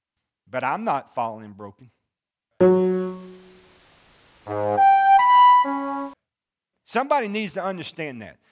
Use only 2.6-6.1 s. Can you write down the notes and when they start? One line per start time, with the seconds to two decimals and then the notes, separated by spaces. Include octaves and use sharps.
2.61 F#3
4.47 G#2
4.78 G5
5.19 B5
5.65 C#4